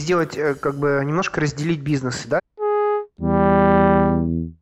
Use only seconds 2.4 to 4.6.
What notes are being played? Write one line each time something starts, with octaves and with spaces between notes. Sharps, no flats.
G#4
E2 G3